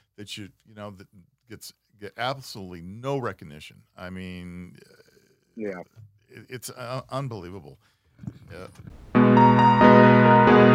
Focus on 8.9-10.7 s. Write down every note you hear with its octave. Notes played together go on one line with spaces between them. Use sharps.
B2 G#3 B3
A#5
A#5
B2 G#3 B3 D#5
B4
A#4
B2 G#3 B3 G#4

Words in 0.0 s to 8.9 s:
that should, you know, that gets get absolutely no recognition. I mean, Yeah. It, it's uh, unbelievable. Uh,